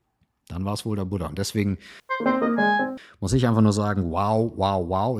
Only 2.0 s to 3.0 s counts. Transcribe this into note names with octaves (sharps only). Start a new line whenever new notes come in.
C5
A#3
C4 C5
A#3 D#5
G#3 G#5
C4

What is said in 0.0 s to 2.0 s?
Dann war es wohl der Buddha. Und deswegen